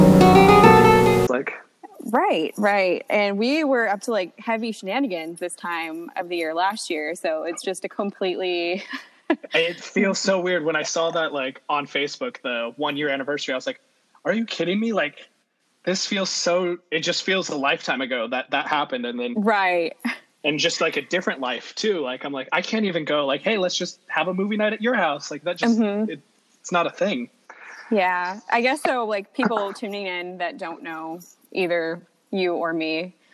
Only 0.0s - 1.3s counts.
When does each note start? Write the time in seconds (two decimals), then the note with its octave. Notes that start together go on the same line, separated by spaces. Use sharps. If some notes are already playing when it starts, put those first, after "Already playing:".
Already playing: G1 F#2 D#3 G3 B3
0.21 F#4
0.35 G4
0.48 G#4
0.63 B2 F#3 A#3 A4
0.84 A4
1.06 G#4